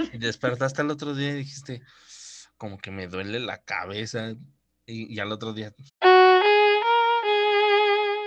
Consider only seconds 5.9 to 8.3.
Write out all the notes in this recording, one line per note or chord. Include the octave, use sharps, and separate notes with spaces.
F#4
G#4
A#4
G#4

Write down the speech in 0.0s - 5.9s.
Y despertaste al otro día y dijiste, como que me duele la cabeza. Y, y al otro día,